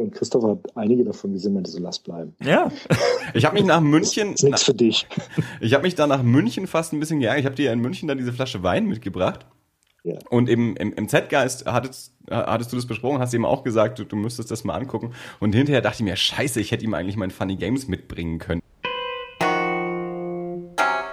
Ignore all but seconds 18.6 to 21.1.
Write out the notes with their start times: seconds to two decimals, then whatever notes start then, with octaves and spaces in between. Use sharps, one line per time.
18.85 B4 C5
19.41 D#3 F3 F#4
20.78 C3 F#3 C#4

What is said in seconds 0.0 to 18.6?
Und Christopher hat einige davon gesehen, meinte so, lass bleiben. Ja. Ich habe mich nach München. Das ist nichts für dich. Ich habe mich da nach München fast ein bisschen geärgert. Ich habe dir ja in München dann diese Flasche Wein mitgebracht. Ja. Und im, im, im Z-Geist hattest, hattest du das besprochen, hast ihm auch gesagt, du, du müsstest das mal angucken. Und hinterher dachte ich mir, scheiße, ich hätte ihm eigentlich mein Funny Games mitbringen können.